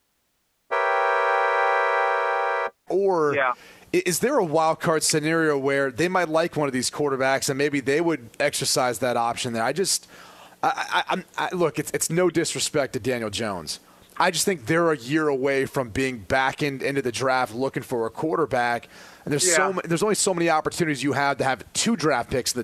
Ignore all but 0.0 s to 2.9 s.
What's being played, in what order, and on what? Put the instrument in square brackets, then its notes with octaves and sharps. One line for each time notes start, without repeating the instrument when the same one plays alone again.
[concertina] G4 A#4 B4 C#5 E5 G5